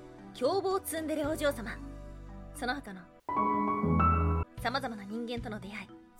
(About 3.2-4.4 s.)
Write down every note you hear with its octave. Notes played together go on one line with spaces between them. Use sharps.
B5
G#3 C#6
C#6
E2
E6